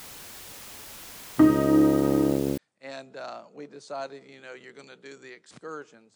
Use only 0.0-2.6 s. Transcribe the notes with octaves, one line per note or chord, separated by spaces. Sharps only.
C#2 D#4